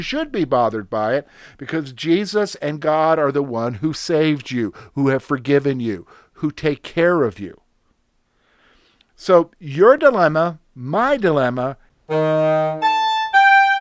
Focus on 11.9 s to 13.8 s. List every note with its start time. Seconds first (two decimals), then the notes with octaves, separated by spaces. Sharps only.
12.10 D#3
12.83 A5
13.34 G5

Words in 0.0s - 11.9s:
should be bothered by it, because Jesus and God are the one who saved you, who have forgiven you, who take care of you. So your dilemma, my dilemma,